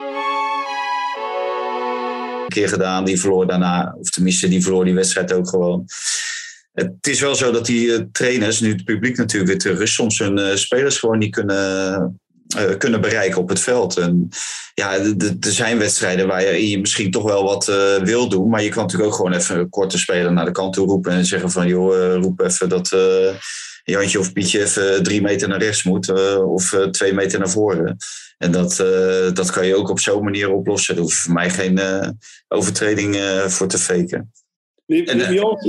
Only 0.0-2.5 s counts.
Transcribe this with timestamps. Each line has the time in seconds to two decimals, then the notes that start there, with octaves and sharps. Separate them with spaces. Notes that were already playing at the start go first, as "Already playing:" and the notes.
Already playing: C#4 G#4
0.15 A5 C#6
0.66 G#5 B5
1.18 B3 F#4 A4 C#5
1.71 B4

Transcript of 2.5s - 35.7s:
keer gedaan. Die verloor daarna. Of tenminste, die verloor die wedstrijd ook gewoon. Het is wel zo dat die trainers, nu het publiek natuurlijk weer terug is, soms hun spelers gewoon niet kunnen uh, kunnen bereiken op het veld. En ja, er zijn wedstrijden waar je, je misschien toch wel wat uh, wil doen. Maar je kan natuurlijk ook gewoon even een korte speler naar de kant toe roepen. En zeggen van joh, uh, roep even dat Jantje of Pietje even drie meter naar rechts moet. of twee meter naar voren. En dat, dat kan je ook op zo'n manier oplossen. Er hoeft voor mij geen overtreding voor te faken. Jantje